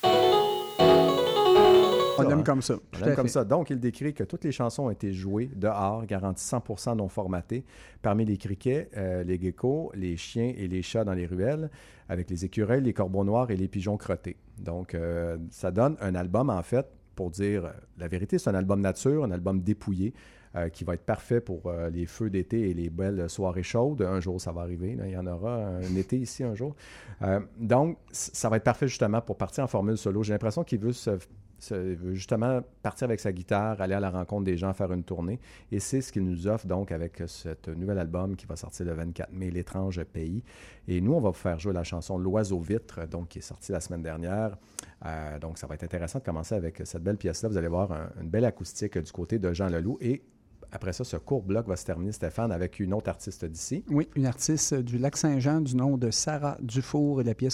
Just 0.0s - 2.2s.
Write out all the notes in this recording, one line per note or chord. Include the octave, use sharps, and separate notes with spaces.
A2 F#3 A3 F#4
B4
A4
G#4
F#2 E3 A3 F#4
G#4
C#5
B4
A4
G#4
F#4
A2 G#3 G#4
F#4
A4
C#5
B4
C#5